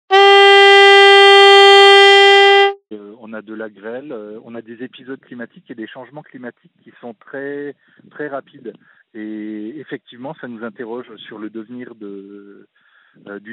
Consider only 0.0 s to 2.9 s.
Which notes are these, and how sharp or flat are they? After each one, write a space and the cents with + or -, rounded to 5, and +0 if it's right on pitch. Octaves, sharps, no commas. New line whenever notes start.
G4 +25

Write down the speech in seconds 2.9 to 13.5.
euh, on a de la grêle, on a des épisodes climatiques et des changements climatiques qui sont très, très rapides. Et effectivement, ça nous interroge sur le devenir de, du